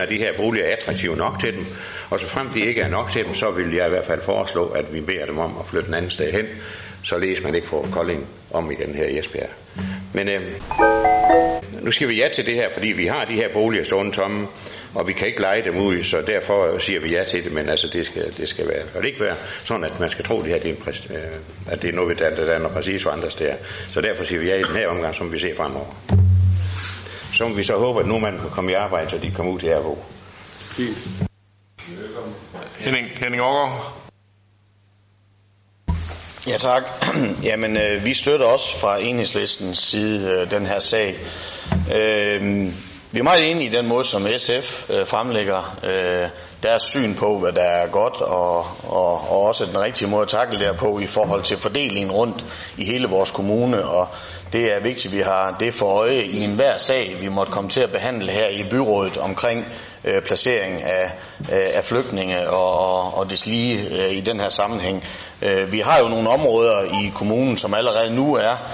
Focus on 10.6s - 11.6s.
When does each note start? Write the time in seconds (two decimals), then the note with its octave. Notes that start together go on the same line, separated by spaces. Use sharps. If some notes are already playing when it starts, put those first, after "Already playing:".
10.71 A5
10.78 E4 A4 C#5 G#5
11.05 F#5
11.24 F#5
11.29 E4 B4 E5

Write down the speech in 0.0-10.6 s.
at de her boliger er attraktive nok til dem. Og så frem de ikke er nok til dem, så vil jeg i hvert fald foreslå, at vi beder dem om at flytte en anden sted hen, således man ikke får Kolding om igen her i Esbjerg. Men øh,